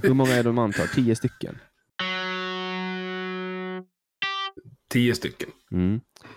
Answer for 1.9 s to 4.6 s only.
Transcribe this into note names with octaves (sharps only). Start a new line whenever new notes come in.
F#3
G4